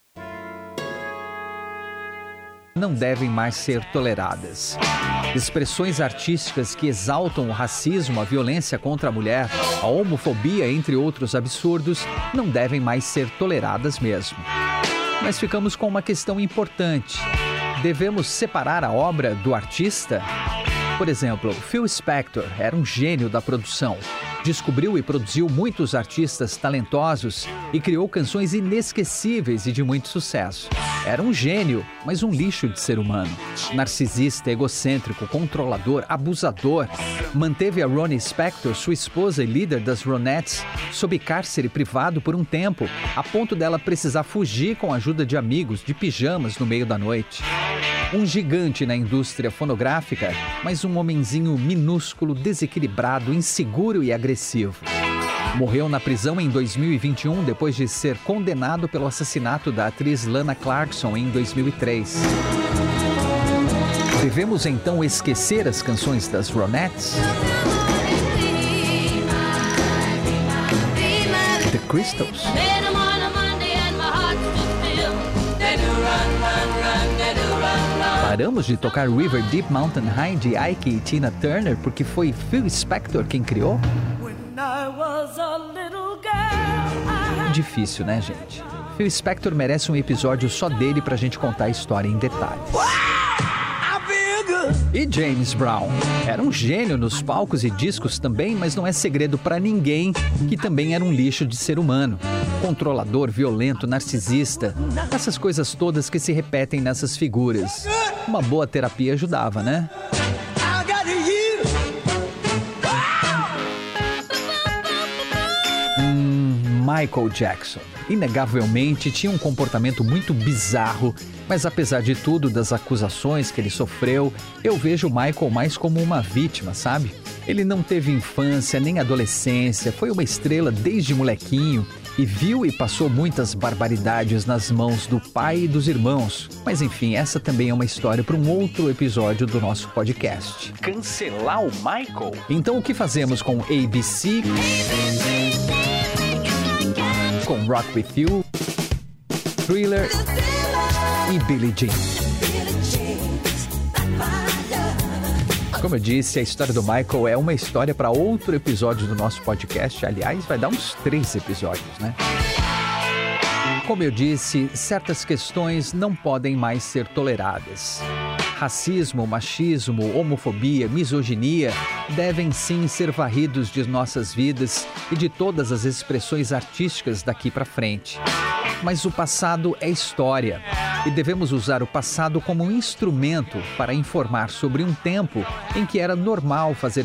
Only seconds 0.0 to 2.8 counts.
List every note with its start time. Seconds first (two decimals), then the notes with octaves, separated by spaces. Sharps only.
0.16 F#2 A3 E4 F4
0.78 G#4 C#5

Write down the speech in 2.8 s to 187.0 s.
não devem mais ser toleradas. Expressões artísticas que exaltam o racismo, a violência contra a mulher, a homofobia, entre outros absurdos, não devem mais ser toleradas mesmo. Mas ficamos com uma questão importante. Devemos separar a obra do artista? Por exemplo, Phil Spector era um gênio da produção. Descobriu e produziu muitos artistas talentosos e criou canções inesquecíveis e de muito sucesso. Era um gênio, mas um lixo de ser humano. Narcisista, egocêntrico, controlador, abusador. Manteve a Ronnie Spector, sua esposa e líder das Ronettes, sob cárcere privado por um tempo, a ponto dela precisar fugir com a ajuda de amigos de pijamas no meio da noite. Um gigante na indústria fonográfica, mas um homenzinho minúsculo, desequilibrado, inseguro e agressivo. Morreu na prisão em 2021 depois de ser condenado pelo assassinato da atriz Lana Clarkson em 2003. Devemos então esquecer as canções das Ronettes? The Crystals? Paramos de tocar River Deep Mountain High de Ike e Tina Turner porque foi Phil Spector quem criou? Difícil, né, gente? Phil Spector merece um episódio só dele pra gente contar a história em detalhes. E James Brown? Era um gênio nos palcos e discos também, mas não é segredo para ninguém que também era um lixo de ser humano. Controlador, violento, narcisista, essas coisas todas que se repetem nessas figuras. Uma boa terapia ajudava, né? Hum, Michael Jackson. Inegavelmente tinha um comportamento muito bizarro, mas apesar de tudo, das acusações que ele sofreu, eu vejo Michael mais como uma vítima, sabe? Ele não teve infância nem adolescência, foi uma estrela desde molequinho e viu e passou muitas barbaridades nas mãos do pai e dos irmãos. Mas enfim, essa também é uma história para um outro episódio do nosso podcast. Cancelar o Michael? Então o que fazemos com ABC? Com Rock With You, Thriller e Billie Jean. Como eu disse, a história do Michael é uma história para outro episódio do nosso podcast. Aliás, vai dar uns três episódios, né? Como eu disse, certas questões não podem mais ser toleradas. Racismo, machismo, homofobia, misoginia devem sim ser varridos de nossas vidas e de todas as expressões artísticas daqui para frente. Mas o passado é história e devemos usar o passado como um instrumento para informar sobre um tempo em que era normal fazer